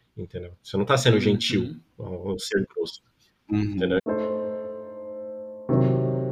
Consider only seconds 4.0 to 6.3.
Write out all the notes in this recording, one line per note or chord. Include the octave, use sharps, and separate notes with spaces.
A3 D#4 A4 C5
C3 D#3 F#3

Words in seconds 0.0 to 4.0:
entendeu? Você não tá sendo gentil ao ao ser grosso. Uhum. Entendeu?